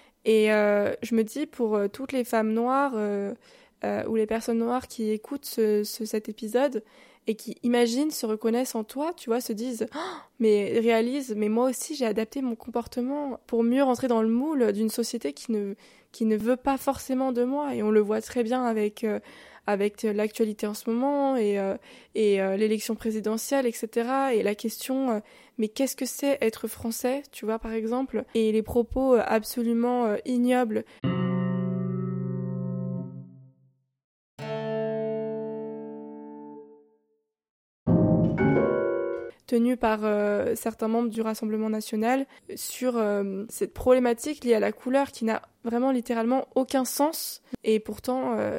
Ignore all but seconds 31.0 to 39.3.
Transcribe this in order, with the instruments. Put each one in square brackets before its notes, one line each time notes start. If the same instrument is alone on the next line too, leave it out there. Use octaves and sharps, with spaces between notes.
[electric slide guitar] C3 F#3
[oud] D3 A3
[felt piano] D#1 A1 G#2 C3 F3 D#4
D2 A3 C#4 G4 F#6 C#7
F4 G4 A#4 B4 C#5 D#5